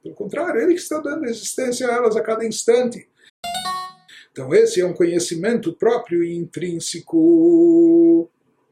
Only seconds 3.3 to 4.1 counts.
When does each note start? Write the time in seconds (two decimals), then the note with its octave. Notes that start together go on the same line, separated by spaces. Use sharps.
3.44 F5
3.55 F#5
3.65 F#4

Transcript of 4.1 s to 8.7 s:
Então esse é um conhecimento próprio e intrínseco,